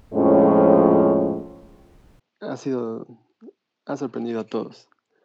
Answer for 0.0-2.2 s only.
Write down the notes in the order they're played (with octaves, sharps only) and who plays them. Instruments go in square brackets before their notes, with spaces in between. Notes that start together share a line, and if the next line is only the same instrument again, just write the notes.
[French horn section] F2 A2 F3 G#3 C#4